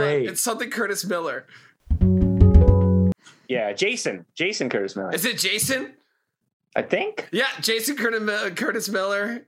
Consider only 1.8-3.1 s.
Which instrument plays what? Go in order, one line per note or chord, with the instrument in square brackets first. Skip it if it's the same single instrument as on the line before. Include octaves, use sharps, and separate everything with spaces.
[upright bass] E2
[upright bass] F#2 [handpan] F#3
[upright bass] G#2 [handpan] C#4
[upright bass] F#2 [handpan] G#4
[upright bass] E2
[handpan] B4
[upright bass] F#2
[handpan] F#3